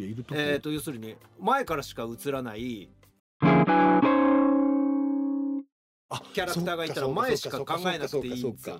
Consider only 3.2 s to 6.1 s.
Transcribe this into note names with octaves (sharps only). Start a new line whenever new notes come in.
D3 F3 A#3 C#4 E4 G#4
F#3 D4 E4 B4 G#5
C#4 D#4 G4 A#4 C5 C#5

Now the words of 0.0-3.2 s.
いやいるとこえーと要するに前からしか映らないあ